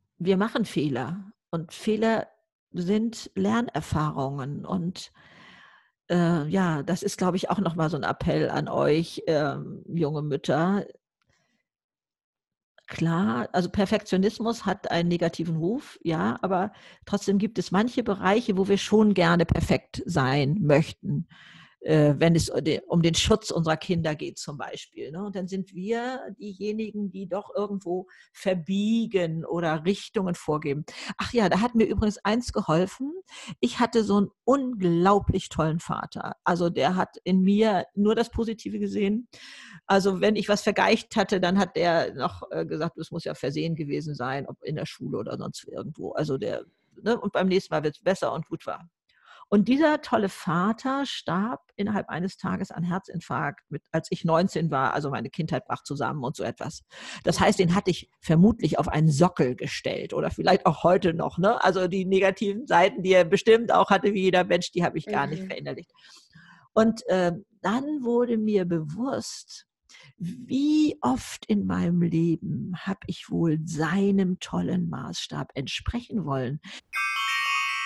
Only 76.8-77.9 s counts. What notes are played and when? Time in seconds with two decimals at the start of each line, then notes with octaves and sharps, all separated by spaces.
76.93 D6 E6 G6 C7 C#7 D#7
77.16 C#6 E6 F#7 G7
77.28 A#6 C#7 D7 E7 F7
77.43 C#6 D6 C#7 D#7 F7 F#7
77.55 D#6
77.69 B6 D7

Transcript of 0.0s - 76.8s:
wir machen Fehler. Und Fehler sind Lernerfahrungen. Und äh, ja, das ist, glaube ich, auch nochmal so ein Appell an euch, äh, junge Mütter klar, also Perfektionismus hat einen negativen Ruf, ja, aber trotzdem gibt es manche Bereiche, wo wir schon gerne perfekt sein möchten äh, wenn es um den Schutz unserer Kinder geht zum Beispiel. Ne? Und dann sind wir diejenigen, die doch irgendwo verbiegen oder Richtungen vorgeben. Ach ja, da hat mir übrigens eins geholfen. Ich hatte so einen unglaublich tollen Vater. Also der hat in mir nur das Positive gesehen. Also wenn ich was vergeicht hatte, dann hat der noch äh, gesagt, es muss ja versehen gewesen sein, ob in der Schule oder sonst irgendwo. Also der, ne? und beim nächsten Mal wird es besser und gut war. Und dieser tolle Vater starb innerhalb eines Tages an Herzinfarkt, mit, als ich 19 war. Also meine Kindheit brach zusammen und so etwas. Das heißt, den hatte ich vermutlich auf einen Sockel gestellt oder vielleicht auch heute noch. Ne? Also die negativen Seiten, die er bestimmt auch hatte, wie jeder Mensch, die habe ich gar nicht mhm. verinnerlicht. Und äh, dann wurde mir bewusst, wie oft in meinem Leben habe ich wohl seinem tollen Maßstab entsprechen wollen?